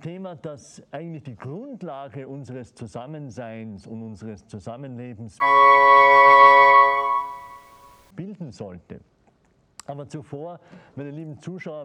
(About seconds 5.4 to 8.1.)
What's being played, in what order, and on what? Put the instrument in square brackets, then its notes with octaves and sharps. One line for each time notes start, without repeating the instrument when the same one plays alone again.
[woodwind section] C#3 B5 C#6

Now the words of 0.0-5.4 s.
Thema, das eigentlich die Grundlage unseres Zusammenseins und unseres Zusammenlebens